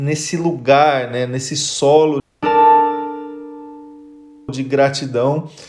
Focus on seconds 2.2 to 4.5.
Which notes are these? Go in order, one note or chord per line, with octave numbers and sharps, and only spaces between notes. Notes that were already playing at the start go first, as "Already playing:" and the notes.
D4 A4 A#4 A5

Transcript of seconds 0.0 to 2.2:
nesse lugar, né, nesse solo